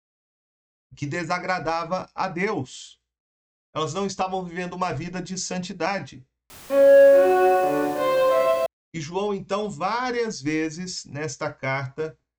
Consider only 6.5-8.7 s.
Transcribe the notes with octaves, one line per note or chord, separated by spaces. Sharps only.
C#4
F#4
D3
C5
E5